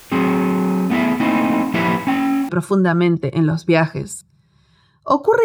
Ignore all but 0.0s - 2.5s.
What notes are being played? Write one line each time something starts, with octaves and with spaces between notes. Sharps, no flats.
F#3 C4 G#4
A3 B3 E4 G#4 E5
A3 A#3 C4 D#4 E4
F3 A#3 E4 G4 B4 E5
C#4 G5